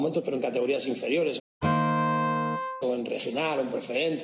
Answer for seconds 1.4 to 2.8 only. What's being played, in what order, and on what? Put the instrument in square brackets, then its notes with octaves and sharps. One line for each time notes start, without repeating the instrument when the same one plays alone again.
[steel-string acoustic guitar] D#3 A#3 [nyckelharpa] C5